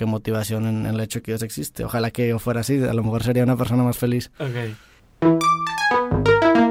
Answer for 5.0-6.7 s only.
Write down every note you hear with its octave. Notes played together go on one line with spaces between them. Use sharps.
E3
D6
A5
G#5
B3
G#1
A#4
E4
A#3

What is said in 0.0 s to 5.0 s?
que motivación en, el hecho que Dios existe. Ojalá que yo fuera así, a lo mejor sería una persona más feliz. Ok.